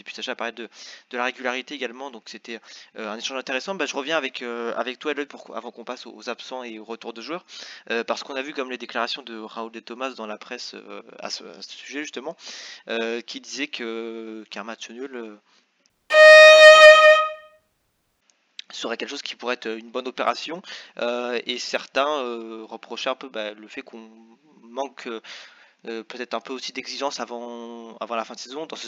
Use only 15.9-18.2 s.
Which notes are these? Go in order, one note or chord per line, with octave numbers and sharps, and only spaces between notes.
D#5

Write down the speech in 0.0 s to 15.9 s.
Et puis Sacha parlait de, de la régularité également, donc c'était euh, un échange intéressant. Bah, je reviens avec, euh, avec toi, pour, avant qu'on passe aux, absents et au retour de joueurs, parce qu'on a vu comme les déclarations de Raoul de Thomas dans la presse à ce, sujet justement, qui disait qu'un match nul